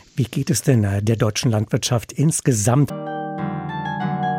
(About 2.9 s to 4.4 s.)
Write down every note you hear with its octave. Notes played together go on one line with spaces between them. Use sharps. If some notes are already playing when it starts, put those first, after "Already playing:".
Already playing: D#3 G3 A#3 D5
G5
F2 D3 G3
A5
G#5
F2 D3 F#3 A#3 F#5
G#5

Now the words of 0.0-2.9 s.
Wie geht es denn äh, der deutschen Landwirtschaft insgesamt?